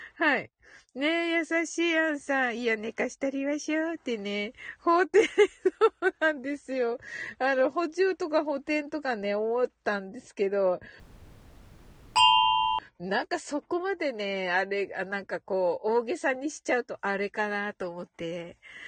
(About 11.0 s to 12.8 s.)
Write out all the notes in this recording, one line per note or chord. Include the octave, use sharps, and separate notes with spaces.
A5 B5 F7 G7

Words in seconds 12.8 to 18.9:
なんかそこまでね、あれ、なんかこう、大げさにしちゃうとあれかなと思って。